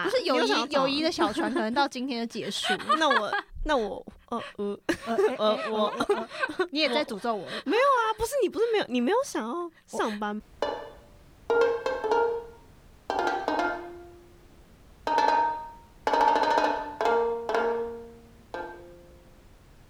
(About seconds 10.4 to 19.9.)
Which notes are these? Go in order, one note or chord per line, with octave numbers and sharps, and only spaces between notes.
D5
A#4
C5
C5
A4
A#4
G4
F4
G4
D#4
F4
D#4
D4
D#4
D4
D#4
D4
D#4
D4
D#4
D4
D#4
D4
A3
A#3
A3
A#3
F3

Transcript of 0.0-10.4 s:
不是友谊友谊的小船，可能到今天就结束。那我那我呃呃呃呃我你也在诅咒我？没有啊，不是你不是没有你没有想要上班？